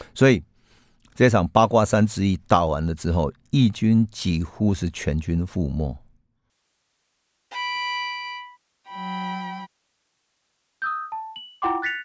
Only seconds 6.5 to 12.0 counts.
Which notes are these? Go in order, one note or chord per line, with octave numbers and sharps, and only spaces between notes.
B5 D7
F#3 G5 B5
D#6 E6 G6
A5
F#7
E4 F4 F#5 G5 C6 D6
F#6 A6 B6 C#7 F7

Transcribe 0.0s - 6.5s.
所以这场八卦山之役打完了之后，义军几乎是全军覆没。